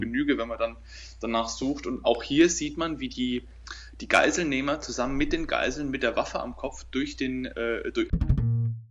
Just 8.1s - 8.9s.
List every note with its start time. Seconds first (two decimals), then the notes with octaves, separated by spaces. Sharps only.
8.13 E3
8.21 D#3
8.29 B2
8.38 A#2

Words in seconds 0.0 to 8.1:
Genüge, wenn man dann danach sucht. Und auch hier sieht man, wie die, die Geiselnehmer zusammen mit den Geiseln mit der Waffe am Kopf durch den, äh, durch,